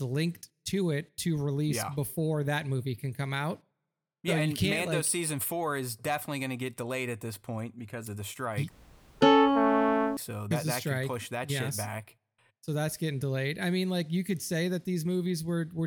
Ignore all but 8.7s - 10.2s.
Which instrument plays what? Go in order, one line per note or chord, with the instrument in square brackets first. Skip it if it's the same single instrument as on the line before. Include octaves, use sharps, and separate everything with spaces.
[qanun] C#4 [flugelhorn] A4
[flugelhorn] A3